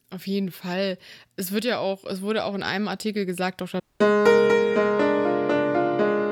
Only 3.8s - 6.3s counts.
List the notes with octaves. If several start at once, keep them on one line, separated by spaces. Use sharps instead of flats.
G#3
A#4
A#4
G#3
D4
F4
D4
F4
G#3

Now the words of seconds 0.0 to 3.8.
Auf jeden Fall. Es wird ja auch, es wurde auch in einem Artikel gesagt, Dr.